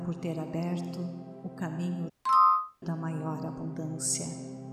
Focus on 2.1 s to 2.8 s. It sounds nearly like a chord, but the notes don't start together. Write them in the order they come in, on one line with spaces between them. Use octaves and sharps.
C6 E6 D#6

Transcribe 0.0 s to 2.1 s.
por ter aberto o caminho